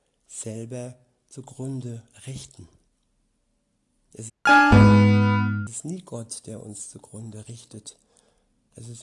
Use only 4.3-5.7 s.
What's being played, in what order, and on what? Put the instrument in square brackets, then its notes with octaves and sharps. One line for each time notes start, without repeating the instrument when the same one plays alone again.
[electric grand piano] D4 G#5 F6
[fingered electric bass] G#2 [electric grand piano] B3